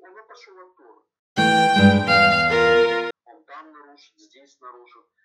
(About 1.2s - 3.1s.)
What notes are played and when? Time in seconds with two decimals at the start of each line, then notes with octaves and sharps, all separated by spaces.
1.37 E3 A3 G5
1.76 G2 G#3
2.07 E2 F5
2.49 F4 A#4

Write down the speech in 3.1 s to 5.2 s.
Он там нарушит, здесь нарушит,